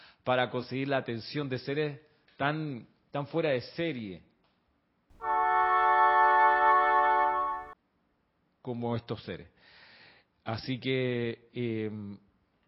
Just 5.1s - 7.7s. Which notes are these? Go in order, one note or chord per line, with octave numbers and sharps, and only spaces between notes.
D4 F#4 A4 A5 C#6